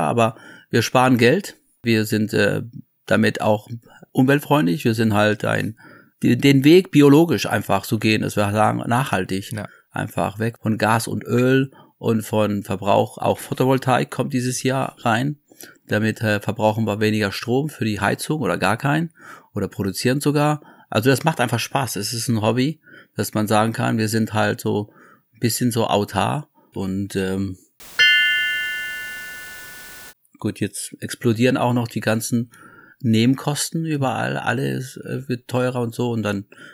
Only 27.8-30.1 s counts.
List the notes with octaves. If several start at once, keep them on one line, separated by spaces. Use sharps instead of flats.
F#6 A6 C7 F7 G7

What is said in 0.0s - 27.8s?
aber wir sparen Geld. Wir sind äh, damit auch umweltfreundlich. Wir sind halt ein den Weg biologisch einfach zu gehen, dass wir sagen nachhaltig Ja. einfach weg von Gas und Öl und von Verbrauch. Auch Photovoltaik kommt dieses Jahr rein. Damit äh, verbrauchen wir weniger Strom für die Heizung oder gar keinen oder produzieren sogar. Also das macht einfach Spaß. Es ist ein Hobby, dass man sagen kann, wir sind halt so ein bisschen so autar und ähm,